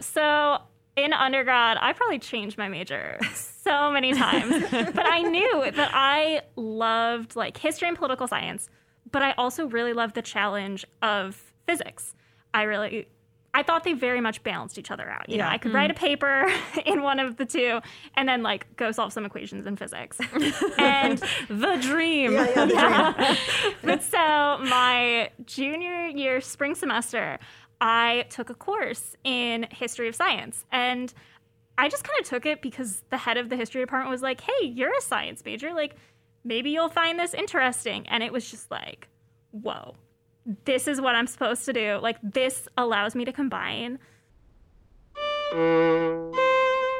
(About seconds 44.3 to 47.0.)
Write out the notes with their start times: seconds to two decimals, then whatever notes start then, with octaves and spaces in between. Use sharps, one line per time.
45.18 D5
45.55 E3
46.34 C5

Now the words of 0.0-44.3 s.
So in undergrad, I probably changed my major so many times, but I knew that I loved like history and political science, but I also really loved the challenge of physics. I really I thought they very much balanced each other out. You yeah. know, I could mm. write a paper in one of the two and then like go solve some equations in physics. and the dream. Yeah, yeah, the dream. but so my junior year spring semester, I took a course in history of science. And I just kind of took it because the head of the history department was like, hey, you're a science major. Like, maybe you'll find this interesting. And it was just like, whoa, this is what I'm supposed to do. Like, this allows me to combine